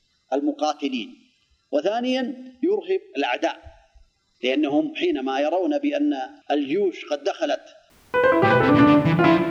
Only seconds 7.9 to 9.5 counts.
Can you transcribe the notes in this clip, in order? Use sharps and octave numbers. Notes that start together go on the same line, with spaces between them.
B4
C5
E4
A2 G4
B2 B4
C3 A4
D4
B2
D4
D3
E3
F4
F3 E4